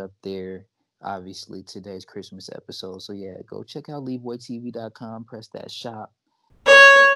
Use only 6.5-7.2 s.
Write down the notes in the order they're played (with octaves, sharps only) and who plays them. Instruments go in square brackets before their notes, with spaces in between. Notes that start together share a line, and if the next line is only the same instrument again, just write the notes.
[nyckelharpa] C#5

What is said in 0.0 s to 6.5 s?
up there. Obviously, today's Christmas episode. So yeah, go check out leeboytv.com, press that shop,